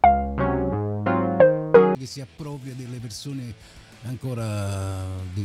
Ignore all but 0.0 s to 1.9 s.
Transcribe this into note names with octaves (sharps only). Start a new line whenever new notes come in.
C#2 F5
C3 F#3 C#4
G#2
F#3 C4 F4
D#3 C5
F#3 C#4 G#4 A#4